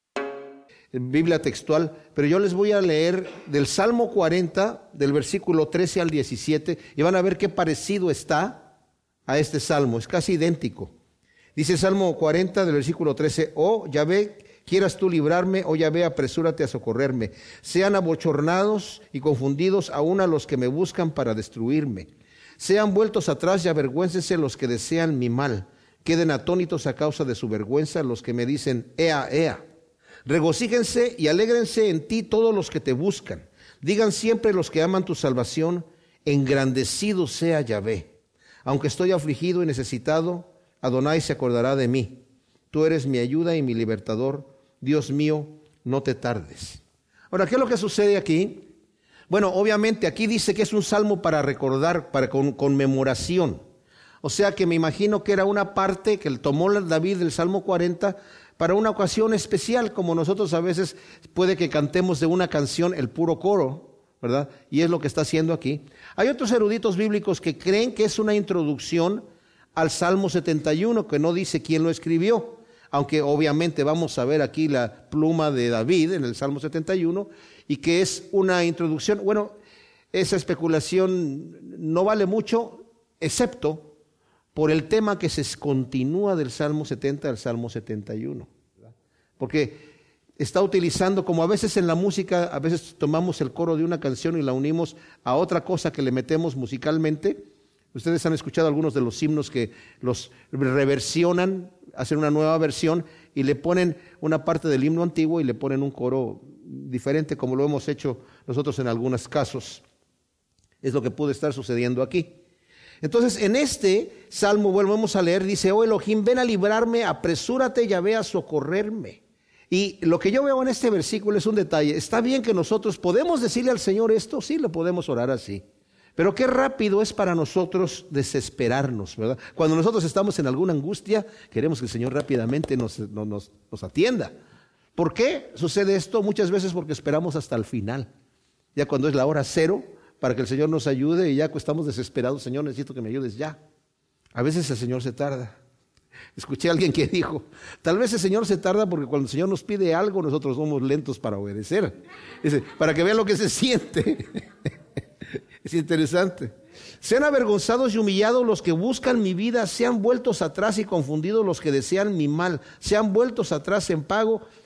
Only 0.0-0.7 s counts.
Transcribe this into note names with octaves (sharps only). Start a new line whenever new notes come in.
C#3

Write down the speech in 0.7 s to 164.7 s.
Biblia textual, pero yo les voy a leer del Salmo 40, del versículo 13 al 17, y van a ver qué parecido está a este salmo, es casi idéntico. Dice Salmo 40 del versículo 13, oh Yahvé, quieras tú librarme, oh Yahvé, apresúrate a socorrerme. Sean abochornados y confundidos aún a los que me buscan para destruirme. Sean vueltos atrás y avergüéncense los que desean mi mal. Queden atónitos a causa de su vergüenza los que me dicen, ea, ea. Regocíjense y alégrense en ti todos los que te buscan. Digan siempre los que aman tu salvación, engrandecido sea Yahvé. Aunque estoy afligido y necesitado, Adonai se acordará de mí. Tú eres mi ayuda y mi libertador. Dios mío, no te tardes. Ahora, ¿qué es lo que sucede aquí? Bueno, obviamente aquí dice que es un salmo para recordar, para conmemoración. O sea que me imagino que era una parte que tomó David del Salmo 40 para una ocasión especial, como nosotros a veces puede que cantemos de una canción el puro coro, ¿verdad? Y es lo que está haciendo aquí. Hay otros eruditos bíblicos que creen que es una introducción al Salmo 71, que no dice quién lo escribió, aunque obviamente vamos a ver aquí la pluma de David en el Salmo 71, y que es una introducción. Bueno, esa especulación no vale mucho, excepto por el tema que se continúa del Salmo 70 al Salmo 71. Porque está utilizando, como a veces en la música, a veces tomamos el coro de una canción y la unimos a otra cosa que le metemos musicalmente. Ustedes han escuchado algunos de los himnos que los reversionan, hacen una nueva versión y le ponen una parte del himno antiguo y le ponen un coro diferente, como lo hemos hecho nosotros en algunos casos. Es lo que puede estar sucediendo aquí. Entonces, en este salmo, volvemos a leer, dice, oh Elohim, ven a librarme, apresúrate, ya ve a socorrerme. Y lo que yo veo en este versículo es un detalle. Está bien que nosotros podemos decirle al Señor esto, sí, lo podemos orar así. Pero qué rápido es para nosotros desesperarnos, ¿verdad? Cuando nosotros estamos en alguna angustia, queremos que el Señor rápidamente nos, nos, nos atienda. ¿Por qué sucede esto? Muchas veces porque esperamos hasta el final. Ya cuando es la hora cero, para que el Señor nos ayude y ya estamos desesperados, Señor, necesito que me ayudes ya. A veces el Señor se tarda. Escuché a alguien que dijo, tal vez el Señor se tarda porque cuando el Señor nos pide algo, nosotros somos lentos para obedecer. Para que vean lo que se siente. es interesante. Sean avergonzados y humillados los que buscan mi vida, sean vueltos atrás y confundidos los que desean mi mal, sean vueltos atrás en pago